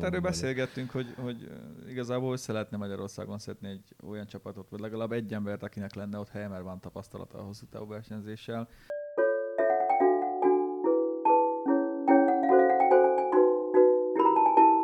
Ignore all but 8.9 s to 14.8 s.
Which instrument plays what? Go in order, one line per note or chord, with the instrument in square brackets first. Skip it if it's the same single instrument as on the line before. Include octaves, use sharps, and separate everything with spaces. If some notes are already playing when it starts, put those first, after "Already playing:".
Already playing: [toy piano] D5
F4 A4 C#5
F4 A4 C#5 E5
F#5
F#5
G5
D4 F#4 A4 F5
F#5
D4 F#4 A4 G#5
E4 G#4 B4
E4 G#4 B4 A5
C#4 E4 G#4 C#5
C#4 E4 G#4 C#5 G5
F#5
F5
F#4 A4 C5 F#5
F5
F#5
G5
F#4 A4 C5 G#5
G#5
G#5
D#4 F#4 B4 C6
D#4 F#4 B4
E4 G4 A#4 B5
A#5
A5
G#5
E4 G4 A#4 A5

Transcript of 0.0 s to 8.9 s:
erről beszélgettünk, hogy, hogy igazából össze lehetne Magyarországon szedni egy olyan csapatot, vagy legalább egy embert, akinek lenne ott helye, mert van tapasztalata a hosszú távú versenyzéssel,